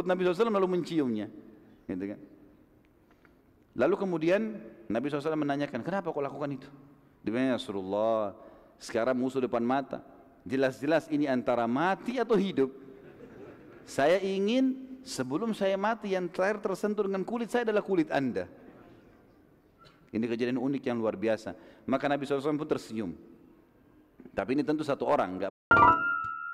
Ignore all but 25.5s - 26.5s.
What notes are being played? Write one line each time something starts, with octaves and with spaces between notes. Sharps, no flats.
F6
D6
B5
E6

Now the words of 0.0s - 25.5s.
Nabi SAW lalu menciumnya. Gitu kan? Lalu kemudian Nabi SAW menanyakan, kenapa kau lakukan itu? Dia ya Rasulullah, sekarang musuh depan mata. Jelas-jelas ini antara mati atau hidup. Saya ingin sebelum saya mati yang terakhir tersentuh dengan kulit saya adalah kulit anda. Ini kejadian unik yang luar biasa. Maka Nabi SAW pun tersenyum. Tapi ini tentu satu orang, nggak